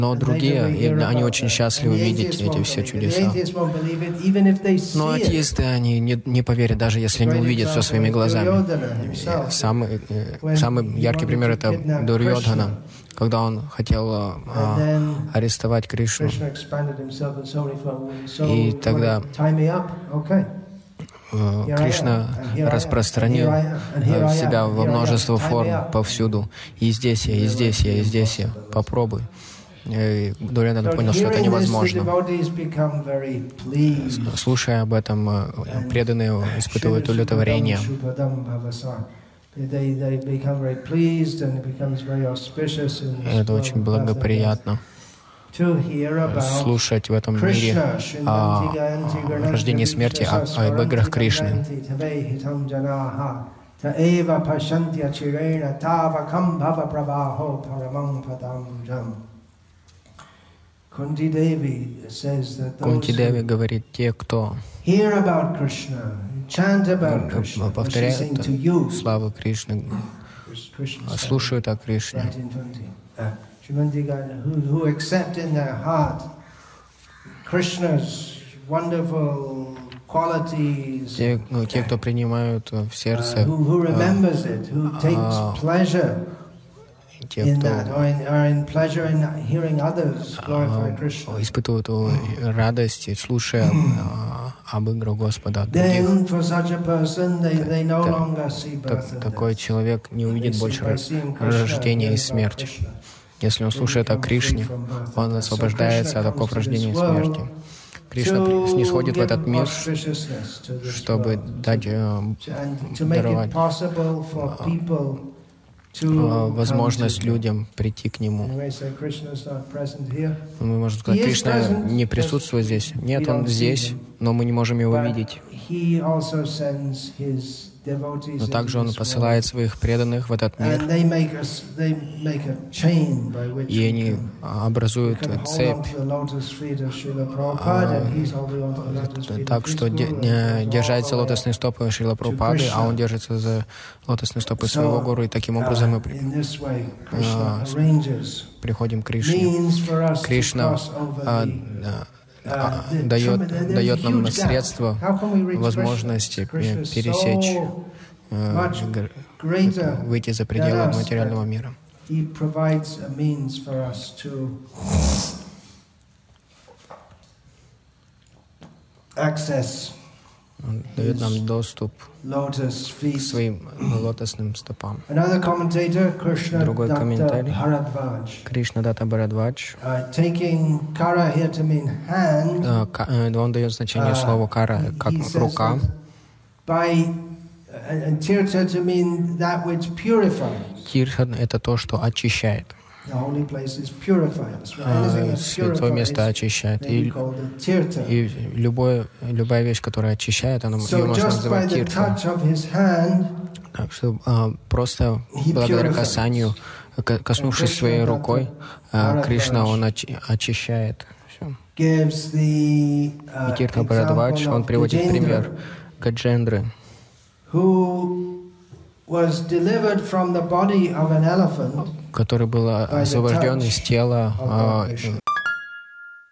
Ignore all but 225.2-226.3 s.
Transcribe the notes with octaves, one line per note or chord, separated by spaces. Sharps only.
D6
G#6
F6